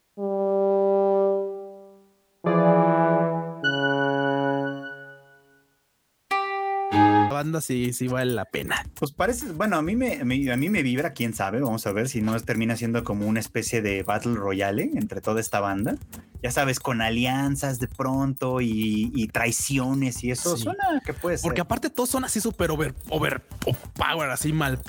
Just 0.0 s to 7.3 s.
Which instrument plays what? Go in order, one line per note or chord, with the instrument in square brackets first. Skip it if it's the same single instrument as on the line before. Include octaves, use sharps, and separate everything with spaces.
[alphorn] G3
[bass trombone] E3 [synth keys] F3 G#4 D5
[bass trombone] C#3 [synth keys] F#6
[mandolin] G4
[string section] G#2 G#4 [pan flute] D#4